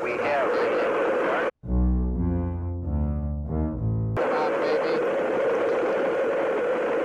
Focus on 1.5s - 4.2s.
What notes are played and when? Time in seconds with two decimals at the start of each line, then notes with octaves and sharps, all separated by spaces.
1.63 B1
2.14 F2
2.83 D2
3.45 D#2
3.77 A1